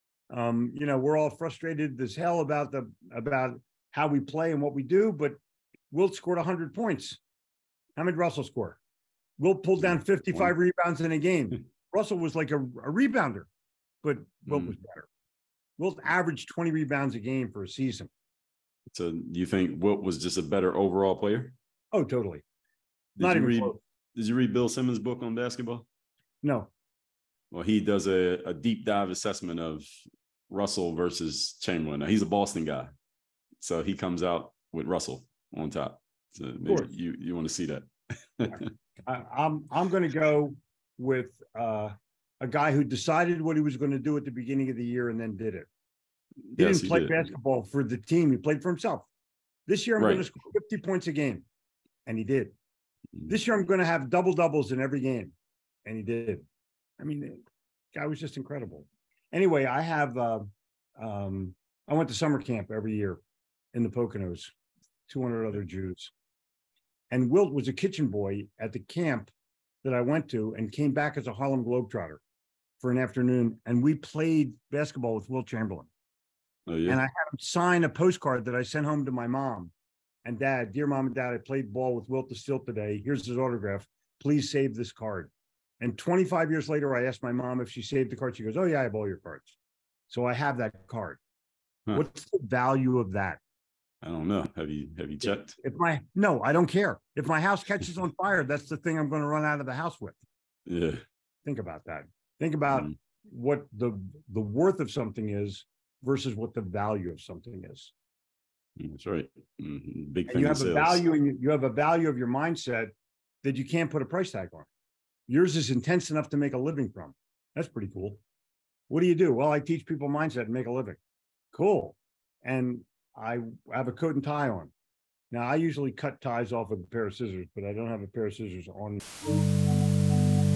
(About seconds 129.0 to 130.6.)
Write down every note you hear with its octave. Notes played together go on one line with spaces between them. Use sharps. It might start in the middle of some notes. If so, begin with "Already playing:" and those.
G2 D3 G3 D#4
B3
B3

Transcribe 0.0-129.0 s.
Um, you know, we're all frustrated as hell about the about how we play and what we do, but Wilt scored 100 points. How many Russell score? Wilt pulled down 55 rebounds in a game. Russell was like a, a rebounder. But Wilt mm. was better. Wilt averaged 20 rebounds a game for a season. So you think Wilt was just a better overall player? Oh, totally. Did Not you read, close. Did you read Bill Simmons' book on basketball? No. Well, he does a, a deep dive assessment of Russell versus Chamberlain. Now, he's a Boston guy. So he comes out with Russell on top. So maybe you, you want to see that. I, I'm I'm going to go with uh, a guy who decided what he was going to do at the beginning of the year and then did it. He yes, didn't play he did. basketball for the team; he played for himself. This year, I'm right. going to score 50 points a game, and he did. Mm-hmm. This year, I'm going to have double doubles in every game, and he did. I mean, the guy was just incredible. Anyway, I have. Uh, um, I went to summer camp every year in the Poconos, 200 other Jews. And Wilt was a kitchen boy at the camp that I went to and came back as a Harlem Globetrotter for an afternoon. And we played basketball with Wilt Chamberlain. Oh, yeah. And I had him sign a postcard that I sent home to my mom and dad. Dear mom and dad, I played ball with Wilt the Stilt today. Here's his autograph. Please save this card. And 25 years later, I asked my mom if she saved the card. She goes, Oh, yeah, I have all your cards. So I have that card. Huh. What's the value of that? I don't know. Have you have you checked? If my no, I don't care. If my house catches on fire, that's the thing I'm going to run out of the house with. Yeah. Think about that. Think about mm. what the the worth of something is versus what the value of something is. Mm, that's right. Mm-hmm. Big thing. You have a value and you have a value of your mindset that you can't put a price tag on. Yours is intense enough to make a living from. That's pretty cool. What do you do? Well, I teach people mindset and make a living. Cool. And I have a coat and tie on. Now I usually cut ties off with a pair of scissors, but I don't have a pair of scissors on